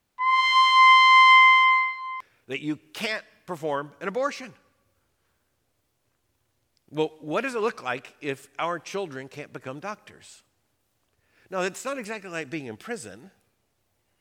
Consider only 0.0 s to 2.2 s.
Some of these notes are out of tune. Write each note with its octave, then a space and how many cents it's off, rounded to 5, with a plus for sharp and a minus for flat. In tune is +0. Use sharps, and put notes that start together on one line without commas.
C6 -10